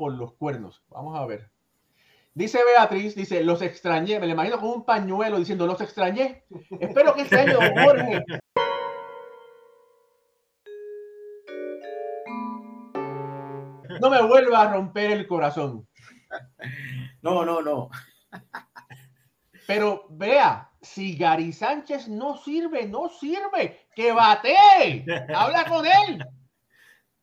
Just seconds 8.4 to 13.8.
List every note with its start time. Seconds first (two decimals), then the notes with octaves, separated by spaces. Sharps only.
8.56 A#4 B4 C#5 B5 C6
10.66 G#4
11.47 D4 F#4 G#4 A#4 C#5 D5
11.81 G#4 A4 D5 F5
12.26 A3 B3 B5 D6
12.95 C#3 G4 A4